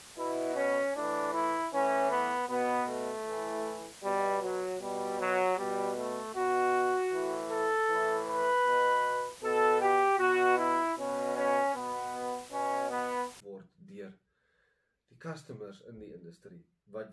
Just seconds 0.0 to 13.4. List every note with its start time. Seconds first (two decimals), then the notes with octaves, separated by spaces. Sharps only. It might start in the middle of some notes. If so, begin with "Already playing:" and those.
0.17 B2 E4
0.55 C#4
0.95 A2 E3 D4
1.34 E4
1.72 A2 E3 C#4
2.11 B3
2.49 B2 B3
2.87 A3
3.25 A2 E3
4.02 B2 G3
4.42 F#3
4.80 B2 G3
5.18 F#3
5.57 B2 G3
5.96 A3
6.34 B2 F#4
7.12 A2 E3
7.50 A4
7.89 A2 E3
8.27 B4
8.66 B2
9.42 B2 A4
9.82 G4
10.19 B2 F#4
10.58 E4
10.97 B2 C#4
11.36 C#4
11.74 B2 B3
12.51 B2 C#4
12.90 B3